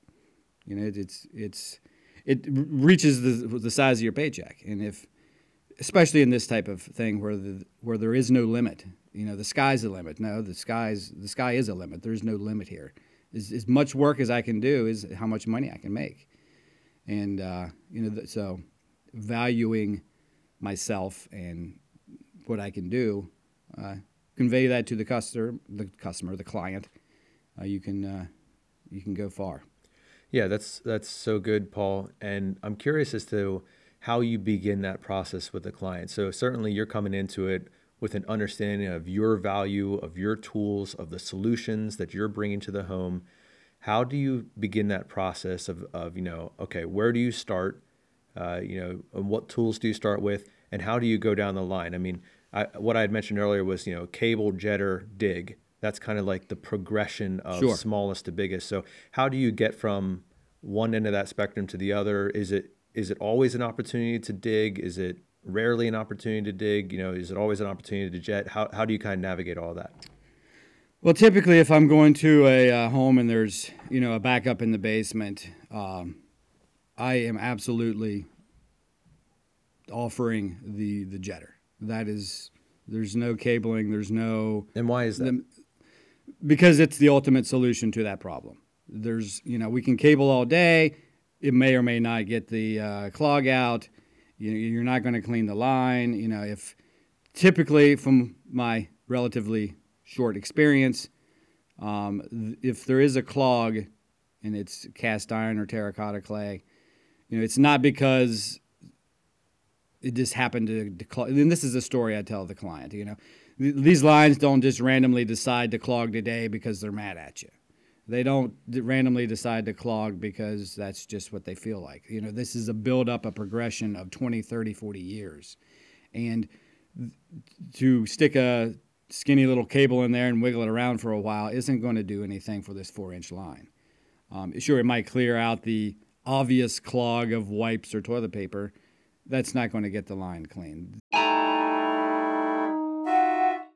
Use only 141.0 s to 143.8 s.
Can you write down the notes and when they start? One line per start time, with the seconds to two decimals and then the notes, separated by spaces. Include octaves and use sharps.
141.14 G3 A3 D#4 E4 G#5 A#5
143.06 F4 F#4 E5 F#5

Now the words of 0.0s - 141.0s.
you know it's it's it reaches the the size of your paycheck. And if especially in this type of thing where the where there is no limit you know the sky's the limit. No the sky's the sky is a limit. There's no limit here as, as much work as I can do is how much money I can make. And, uh, you know, so valuing myself and what I can do, uh, convey that to the customer, the customer, the client. Uh, you can uh, you can go far. Yeah, that's that's so good, Paul. And I'm curious as to how you begin that process with the client. So certainly you're coming into it with an understanding of your value, of your tools, of the solutions that you're bringing to the home. How do you begin that process of, of you know, okay, where do you start? Uh, you know, and what tools do you start with, and how do you go down the line? I mean, I, what I had mentioned earlier was you know, cable, jetter, dig. That's kind of like the progression of sure. smallest to biggest. So, how do you get from one end of that spectrum to the other? Is it is it always an opportunity to dig? Is it rarely an opportunity to dig? You know, is it always an opportunity to jet? How, how do you kind of navigate all that? Well, typically, if I'm going to a uh, home and there's you know a backup in the basement, um, I am absolutely offering the the jetter. That is, there's no cabling. There's no. And why is that? The, because it's the ultimate solution to that problem. There's you know we can cable all day. It may or may not get the uh, clog out you, you're not going to clean the line. You know, if typically from my relatively short experience, um, if there is a clog and it's cast iron or terracotta clay, you know, it's not because it just happened to, to clog. And this is a story I tell the client. You know, these lines don't just randomly decide to clog today because they're mad at you. They don't randomly decide to clog because that's just what they feel like. You know, this is a build up, a progression of 20, 30, 40 years. And to stick a skinny little cable in there and wiggle it around for a while isn't going to do anything for this four inch line. Um, sure, it might clear out the obvious clog of wipes or toilet paper. That's not going to get the line clean.